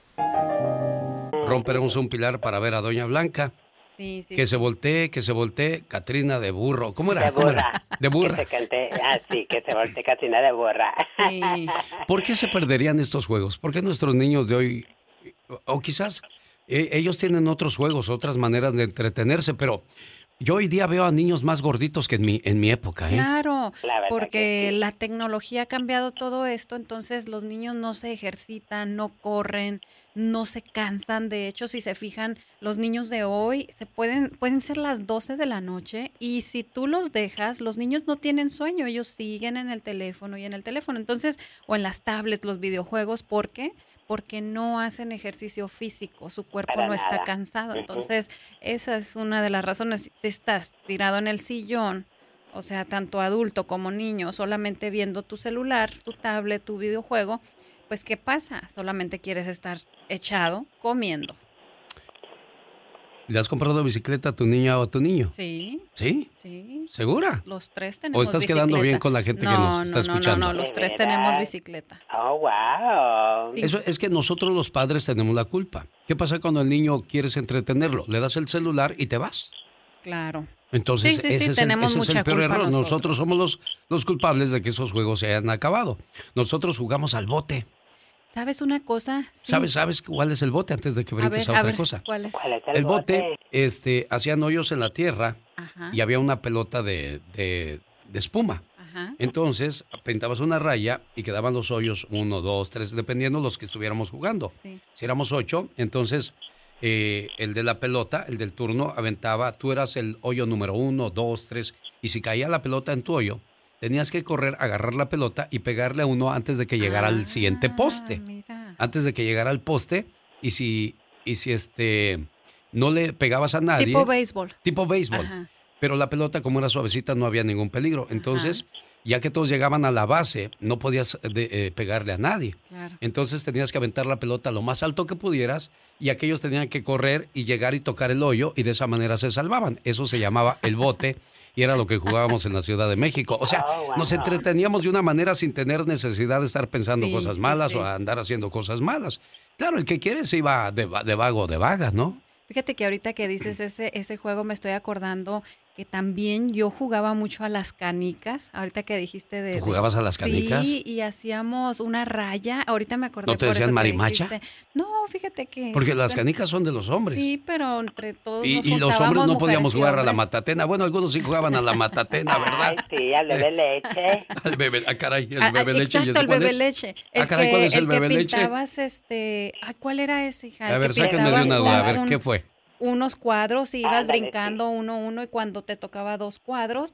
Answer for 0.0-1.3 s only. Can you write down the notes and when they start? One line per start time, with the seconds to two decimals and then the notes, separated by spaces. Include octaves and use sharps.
0.18 D#3 F5 G#5
0.34 D#3 D#5 G5
0.49 D5 F5
0.59 C3
0.64 D#5
0.79 C3 D5
1.00 C3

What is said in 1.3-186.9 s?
Romperemos un pilar para ver a Doña Blanca. Sí, sí, que se voltee, que se voltee Catrina de burro. ¿Cómo era? De burra. De burra. Que se ah, sí, que se voltee Catrina de burra. Sí. ¿Por qué se perderían estos juegos? ¿Por qué nuestros niños de hoy, o quizás eh, ellos tienen otros juegos, otras maneras de entretenerse, pero yo hoy día veo a niños más gorditos que en mi, en mi época. ¿eh? Claro, porque la tecnología ha cambiado todo esto, entonces los niños no se ejercitan, no corren, no se cansan. De hecho, si se fijan, los niños de hoy se pueden, pueden ser las 12 de la noche y si tú los dejas, los niños no tienen sueño, ellos siguen en el teléfono y en el teléfono. Entonces, o en las tablets, los videojuegos, ¿por qué? porque no hacen ejercicio físico, su cuerpo no está cansado. Entonces, esa es una de las razones. Si estás tirado en el sillón, o sea, tanto adulto como niño, solamente viendo tu celular, tu tablet, tu videojuego, pues ¿qué pasa? Solamente quieres estar echado comiendo. ¿Le has comprado bicicleta a tu niña o a tu niño? Sí. ¿Sí? Sí. ¿Segura? Los tres tenemos ¿O estás quedando bien con la gente que nos está no, escuchando? No, no, no, los tres tenemos bicicleta. Oh, wow. Eso es que nosotros los padres tenemos la culpa. ¿Qué pasa cuando el niño quieres entretenerlo? Le das el celular y te vas. Claro. Entonces, sí, sí, ese sí, es el, tenemos ese es el mucha peor culpa error. nosotros. Nosotros somos los, los culpables de que esos juegos se hayan acabado. Nosotros jugamos al bote. ¿Sabes una cosa? Sí. ¿Sabes, ¿Sabes cuál es el bote antes de que A brinques ver, a, a otra ver, cosa? ¿cuál es? ¿Cuál es el, El bote, este, hacían hoyos en la tierra Ajá, y había una pelota de, de- de espuma. ajá. Entonces, pintabas una raya y quedaban los hoyos, uno, dos, tres, dependiendo los que estuviéramos jugando. Sí. Si éramos ocho, entonces eh, el de la pelota, el del turno, aventaba, tú eras el hoyo número uno, dos, tres, y si caía la pelota en tu hoyo, tenías que correr, agarrar la pelota y pegarle a uno antes de que llegara al siguiente Ah, poste. mira. Antes de que llegara al poste, y si, y si este no le pegabas a nadie. Tipo béisbol. tipo béisbol. Ajá. Pero la pelota, como era suavecita, no había ningún peligro. Entonces, ya que todos llegaban a la base, no podías de- eh, pegarle a nadie. Claro. Entonces tenías que aventar la pelota lo más alto que pudieras y aquellos tenían que correr y llegar y tocar el hoyo y de esa manera se salvaban. Eso se llamaba el bote y era lo que jugábamos en la Ciudad de México. O sea, Oh, wow. nos entreteníamos de una manera sin tener necesidad de estar pensando Sí, cosas malas sí. o andar haciendo cosas malas. Claro, el que quiere se iba de, de vago o de vaga, ¿no? Fíjate que ahorita que dices ese, ese juego me estoy acordando que también yo jugaba mucho a las canicas. Ahorita que dijiste de... ¿Tú jugabas a las canicas? Sí, y hacíamos una raya. Ahorita me acordé ¿No te por decían eso que marimacha? No, fíjate que... Porque las canicas son de los hombres. Sí, pero entre todos Y, nos y los hombres no podíamos jugar a la matatena. Bueno, algunos sí jugaban a la matatena, Ay, ¿verdad? sí, al bebé leche. Al bebé, ah, caray, el Ah, ah, bebé leche. ¿y Exacto, el bebé es? leche. Ah, El caray, que, ¿cuál es el que bebé leche? pintabas, este... Ay, ¿cuál era ese, hija? El A ver, que sáquenme de pintabas una duda. A ver, ¿qué fue? Unos cuadros y ibas Ándale, brincando uno a uno y cuando te tocaba dos cuadros